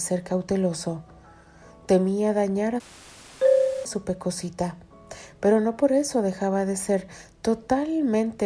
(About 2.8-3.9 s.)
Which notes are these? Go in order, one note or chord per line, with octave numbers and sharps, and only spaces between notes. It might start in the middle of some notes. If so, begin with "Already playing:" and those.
C5
C#5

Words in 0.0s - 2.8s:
ser cauteloso. Temía dañar a